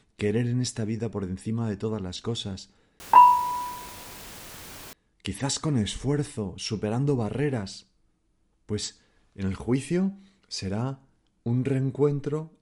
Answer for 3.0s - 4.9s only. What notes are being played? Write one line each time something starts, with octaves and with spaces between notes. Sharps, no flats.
A#5 B5